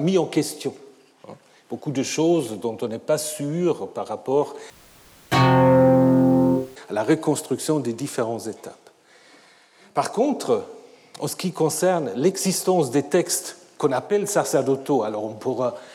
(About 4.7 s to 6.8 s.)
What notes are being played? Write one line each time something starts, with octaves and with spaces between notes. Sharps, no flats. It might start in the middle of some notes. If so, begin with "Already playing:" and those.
F2 C3 F#4